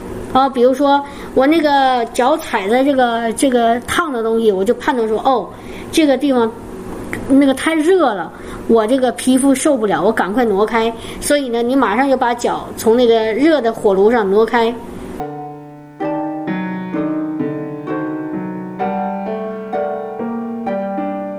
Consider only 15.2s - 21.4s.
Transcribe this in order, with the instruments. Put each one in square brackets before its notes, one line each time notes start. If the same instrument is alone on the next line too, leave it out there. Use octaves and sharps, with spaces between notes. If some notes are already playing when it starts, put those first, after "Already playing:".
Already playing: [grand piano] D3 [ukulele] A#4 D5 F#5 A#5
[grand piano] D#3 [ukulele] G4 D5 A5
[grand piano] F#3
[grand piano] D#3 [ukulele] D4 A4 C5 D#5
[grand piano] D3
[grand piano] D#3 [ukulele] F#4 A4 C5
[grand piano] F#3
[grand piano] G3 [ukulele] A#4 F#5 A5
[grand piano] A3
[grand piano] A3 [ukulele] A#4 D5 F#5
[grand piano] A#3
[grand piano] G3 [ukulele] G4 D5 G5
[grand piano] D4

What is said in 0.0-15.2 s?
啊，比如说我那个脚踩的这个这个烫的东西，我就判断说，哦，这个地方那个太热了，我这个皮肤受不了，我赶快挪开。所以呢，你马上就把脚从那个热的火炉上挪开，